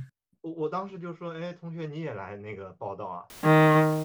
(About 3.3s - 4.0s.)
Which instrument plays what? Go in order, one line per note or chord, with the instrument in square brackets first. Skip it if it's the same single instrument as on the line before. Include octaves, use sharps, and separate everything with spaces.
[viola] D#3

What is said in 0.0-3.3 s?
我我当时就说，哎，同学你也来那个报道啊？